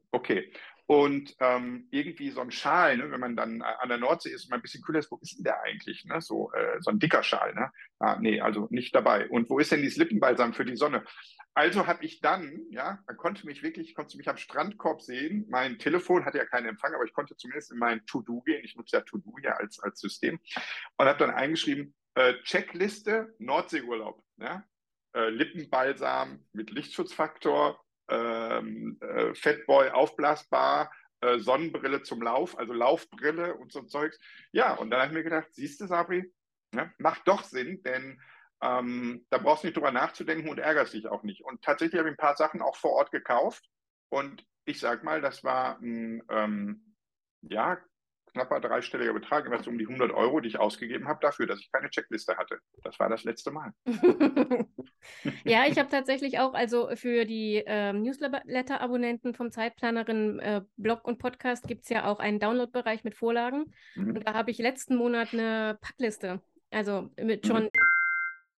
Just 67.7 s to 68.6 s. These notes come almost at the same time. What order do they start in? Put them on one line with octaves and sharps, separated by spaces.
C7 G6 F6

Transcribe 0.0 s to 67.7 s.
Okay. Und ähm, irgendwie so ein Schal, ne, wenn man dann an der Nordsee ist und mal ein bisschen kühler ist, wo ist denn der eigentlich? Ne? So, äh, so ein dicker Schal. Ne? Ah, nee, also nicht dabei. Und wo ist denn dieses Lippenbalsam für die Sonne? Also habe ich dann, ja, man konnte mich wirklich, konnte mich am Strandkorb sehen. Mein Telefon hatte ja keinen Empfang, aber ich konnte zumindest in mein To-Do gehen. Ich nutze ja To-Do ja als, als System. Und habe dann eingeschrieben, äh, Checkliste Nordseeurlaub. Ja? Äh, Lippenbalsam mit Lichtschutzfaktor, ähm, äh, Fatboy aufblasbar, äh, Sonnenbrille zum Lauf, also Laufbrille und so Zeugs. Ja, und dann habe ich mir gedacht, siehst du, Sabri, ne, macht doch Sinn, denn ähm, da brauchst du nicht drüber nachzudenken und ärgerst dich auch nicht. Und tatsächlich habe ich ein paar Sachen auch vor Ort gekauft und ich sag mal, das war ein, ähm, ja, knapper dreistelliger Betrag, immer so um die 100 Euro, die ich ausgegeben habe dafür, dass ich keine Checkliste hatte. Das war das letzte Mal. ja, ich habe tatsächlich auch, also für die ähm, Newsletter-Abonnenten vom Zeitplanerin äh, Blog und Podcast gibt es ja auch einen Download-Bereich mit Vorlagen. Mhm. Und da habe ich letzten Monat eine Packliste, also mit schon mhm.